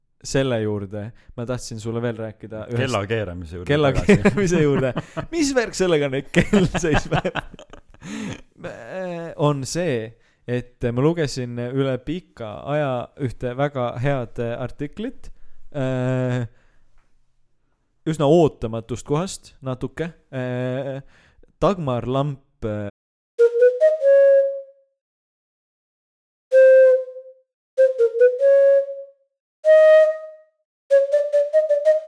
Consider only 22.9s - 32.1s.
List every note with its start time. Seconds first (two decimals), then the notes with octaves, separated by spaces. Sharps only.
23.39 A#4
23.60 B4
23.81 D#5
24.01 C#5
26.53 C5
27.78 C5
27.99 A#4
28.19 B4
28.40 C#5
29.66 D#5
30.91 C#5
31.12 D5
31.33 D5
31.53 D#5
31.69 D5
31.85 D#5